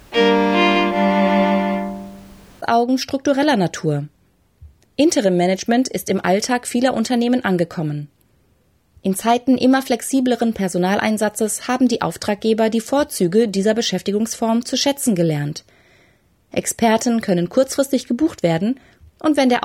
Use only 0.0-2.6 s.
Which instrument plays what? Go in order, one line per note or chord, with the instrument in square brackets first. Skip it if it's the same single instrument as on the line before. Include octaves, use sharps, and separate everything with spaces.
[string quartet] G3 A#3 D4 [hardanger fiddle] A#4
[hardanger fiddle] F4
[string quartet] G3 D4 F4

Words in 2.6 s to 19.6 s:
Augen struktureller Natur. Interim-Management ist im Alltag vieler Unternehmen angekommen. In Zeiten immer flexibleren Personaleinsatzes haben die Auftraggeber die Vorzüge dieser Beschäftigungsform zu schätzen gelernt– Experten können kurzfristig gebucht werden und wenn der